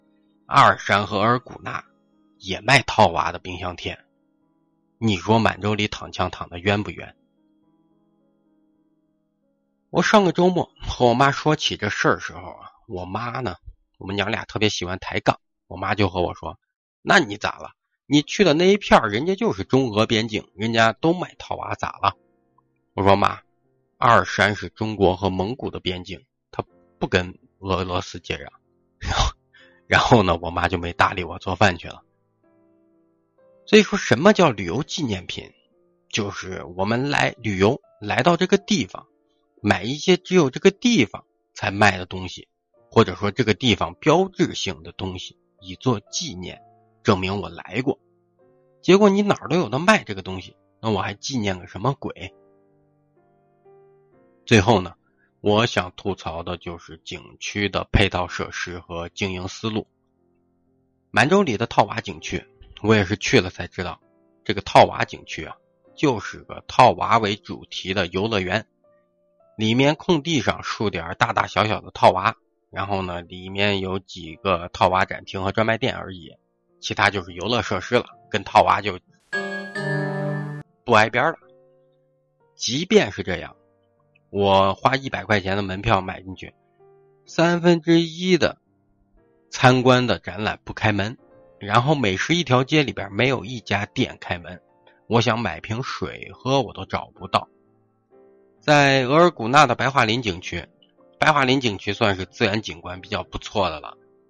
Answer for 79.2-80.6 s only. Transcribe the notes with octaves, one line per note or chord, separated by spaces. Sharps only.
F3 G3 C#5 G#6
D3 G3 D#4 G#4 A6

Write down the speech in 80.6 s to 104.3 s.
不挨边了。即便是这样，我花一百块钱的门票买进去，三分之一的参观的展览不开门。然后美食一条街里边没有一家店开门，我想买瓶水喝我都找不到。在额尔古纳的白桦林景区，白桦林景区算是自然景观比较不错的了。